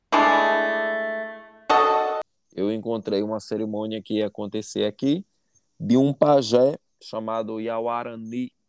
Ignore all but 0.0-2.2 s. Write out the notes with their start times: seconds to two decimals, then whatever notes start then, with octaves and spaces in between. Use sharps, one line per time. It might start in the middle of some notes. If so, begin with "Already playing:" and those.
0.12 G#3 A3 D4 E4
1.70 F#4 A4 D#5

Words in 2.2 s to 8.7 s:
eu encontrei uma cerimônia que ia acontecer aqui de um pajé chamado Yawarani